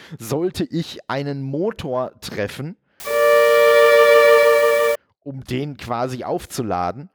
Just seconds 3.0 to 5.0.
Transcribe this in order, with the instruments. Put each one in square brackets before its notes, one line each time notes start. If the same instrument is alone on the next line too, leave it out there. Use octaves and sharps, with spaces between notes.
[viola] A#4 D5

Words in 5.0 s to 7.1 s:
um den quasi aufzuladen